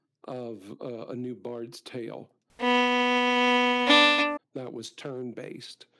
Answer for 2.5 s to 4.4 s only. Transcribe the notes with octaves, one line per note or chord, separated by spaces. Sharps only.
B3
D4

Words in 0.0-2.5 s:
of uh, a new Bard's Tale